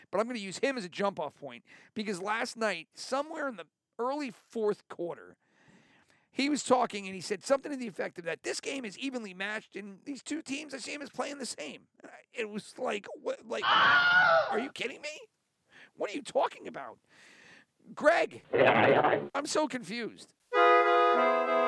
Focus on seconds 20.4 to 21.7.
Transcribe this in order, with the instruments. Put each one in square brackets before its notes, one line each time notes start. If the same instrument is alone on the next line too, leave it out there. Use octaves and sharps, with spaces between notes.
[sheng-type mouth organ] F4 G#4 B4
F4 G#4 B4
B3 E4 G#4 C5 E5
B3 E4 G#4 C5 E5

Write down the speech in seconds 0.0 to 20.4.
but I'm going to use him as a jump off point because last night, somewhere in the early fourth quarter, he was talking and he said something to the effect of that this game is evenly matched and these two teams I see him as playing the same. It was like what like are you kidding me? What are you talking about? Greg, I'm so confused.